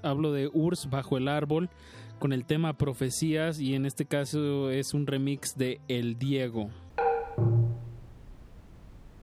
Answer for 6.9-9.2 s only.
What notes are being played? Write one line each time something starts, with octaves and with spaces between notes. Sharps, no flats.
A#4 G5
A#2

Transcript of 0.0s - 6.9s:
Hablo de Urs bajo el árbol con el tema profecías y en este caso es un remix de El Diego.